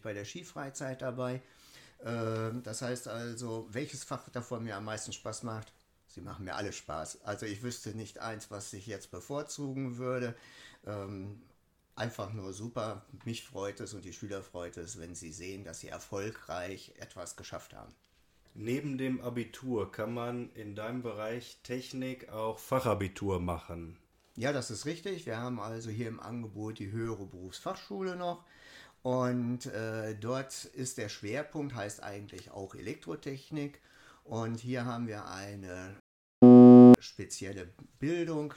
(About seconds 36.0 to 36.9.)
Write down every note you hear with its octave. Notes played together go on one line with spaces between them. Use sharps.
B2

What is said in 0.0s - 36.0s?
bei der Skifreizeit dabei. Äh, das heißt also, welches Fach davon mir am meisten Spaß macht, Sie machen mir alle Spaß. Also ich wüsste nicht eins, was ich jetzt bevorzugen würde. Ähm, einfach nur super. Mich freut es und die Schüler freut es, wenn sie sehen, dass sie erfolgreich etwas geschafft haben. Neben dem Abitur kann man in deinem Bereich Technik auch Fachabitur machen. Ja, das ist richtig. Wir haben also hier im Angebot die höhere Berufsfachschule noch. Und äh, dort ist der Schwerpunkt, heißt eigentlich auch Elektrotechnik. Und hier haben wir eine